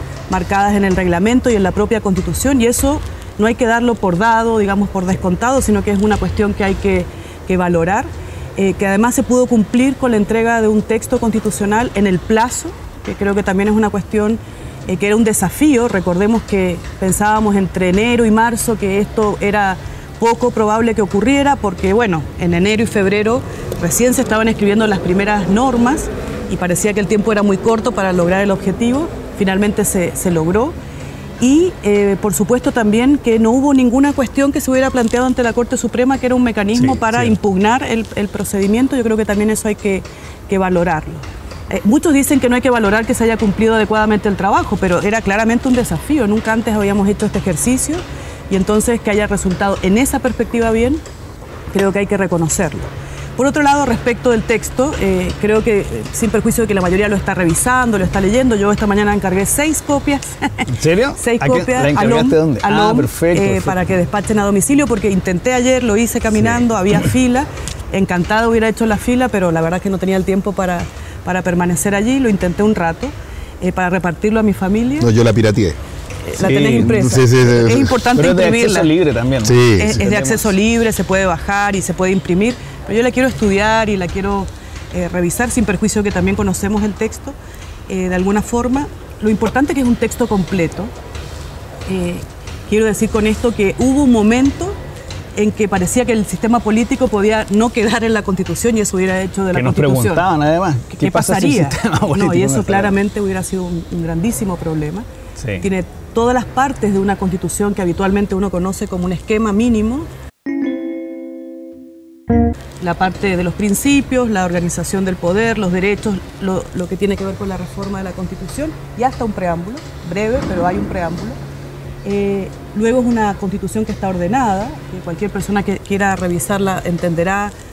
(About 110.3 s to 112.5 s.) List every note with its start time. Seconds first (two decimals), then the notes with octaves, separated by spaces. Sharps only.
110.46 C#4 E4
110.62 C4 E4 C5
112.30 D#2 G#2 A#3 D4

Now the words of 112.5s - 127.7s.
la parte de los principios, la organización del poder, los derechos, lo, lo que tiene que ver con la reforma de la Constitución y hasta un preámbulo, breve, pero hay un preámbulo eh, luego es una constitución que está ordenada, que cualquier persona que quiera revisarla entenderá